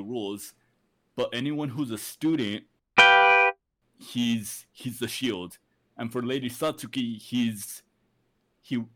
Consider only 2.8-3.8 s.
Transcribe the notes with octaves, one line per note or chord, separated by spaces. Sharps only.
G4 B4 F5 G5